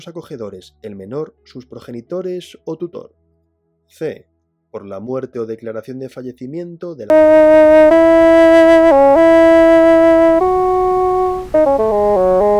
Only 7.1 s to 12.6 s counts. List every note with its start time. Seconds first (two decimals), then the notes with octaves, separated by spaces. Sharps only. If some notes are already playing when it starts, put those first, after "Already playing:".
Already playing: D#4
7.91 E4
8.91 C#4
9.16 E4
10.41 F#4
11.54 D#4
11.66 C#4
11.78 A3
11.91 G#3
12.17 F#3
12.41 G#3